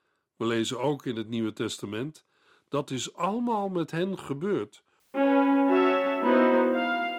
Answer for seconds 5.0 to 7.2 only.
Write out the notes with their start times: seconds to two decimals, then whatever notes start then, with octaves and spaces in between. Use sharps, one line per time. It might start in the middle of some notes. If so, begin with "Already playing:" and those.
5.16 C#4 B4
5.67 C#4 F#4 C#5 E5 A5
6.20 B3 D#4 E4 F#4 C5
6.74 F5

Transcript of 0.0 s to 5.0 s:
We lezen ook in het Nieuwe Testament: dat is allemaal met hen gebeurd